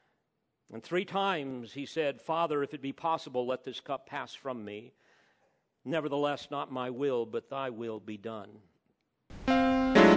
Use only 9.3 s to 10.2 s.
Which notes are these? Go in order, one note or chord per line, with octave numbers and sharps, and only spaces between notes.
C4 F5
F#3 G#3 A3 D4 E4 F4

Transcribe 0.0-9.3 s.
And three times he said, Father, if it be possible, let this cup pass from me. Nevertheless, not my will, but thy will be done.